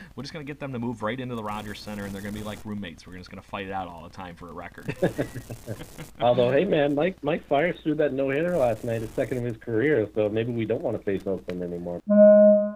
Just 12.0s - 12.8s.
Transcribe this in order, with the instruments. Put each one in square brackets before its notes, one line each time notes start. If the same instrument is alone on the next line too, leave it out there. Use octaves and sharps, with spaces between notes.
[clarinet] G#3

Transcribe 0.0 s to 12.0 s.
We're just going to get them to move right into the Rogers Center, and they're going to be like roommates. We're just going to fight it out all the time for a record. Although, hey, man, Mike Mike Fiers threw that no hitter last night, his second of his career, so maybe we don't want to face Oakland anymore.